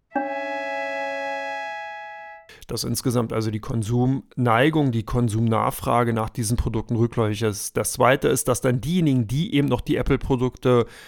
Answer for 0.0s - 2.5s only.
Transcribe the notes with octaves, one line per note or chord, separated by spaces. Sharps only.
C#4 D4 E5 G#5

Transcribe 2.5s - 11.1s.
Dass insgesamt also die Konsumneigung, die Konsumnachfrage nach diesen Produkten rückläufig ist. Das zweite ist, dass dann diejenigen, die eben noch die Apple-Produkte